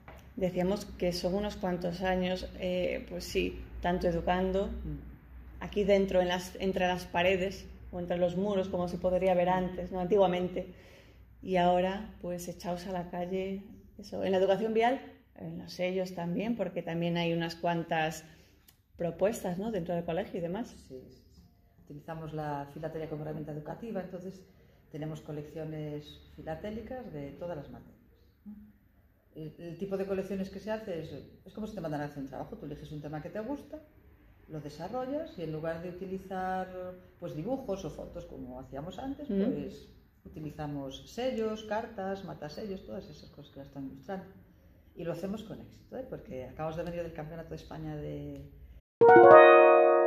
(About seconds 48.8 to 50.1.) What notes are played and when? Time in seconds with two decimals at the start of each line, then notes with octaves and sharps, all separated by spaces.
49.01 A#4
49.09 F#5
49.16 F4
49.23 C#5
49.31 D#5